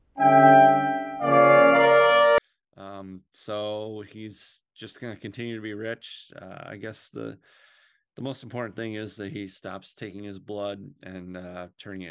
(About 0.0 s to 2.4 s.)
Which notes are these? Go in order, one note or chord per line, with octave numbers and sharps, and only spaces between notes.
D3 G3 C#4 E5 G5
C#3 F3 A#3 C#4 D5 F5
A#4 D5